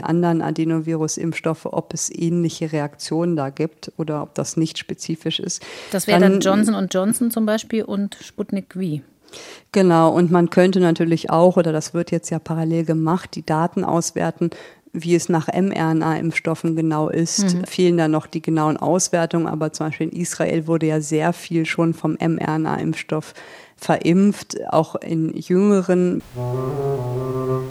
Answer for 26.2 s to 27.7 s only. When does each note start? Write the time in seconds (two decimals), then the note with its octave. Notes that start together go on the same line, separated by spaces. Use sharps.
26.33 B2
26.54 C3
26.69 D3
26.75 C#3
26.97 B2
27.18 C3
27.32 C3
27.46 C3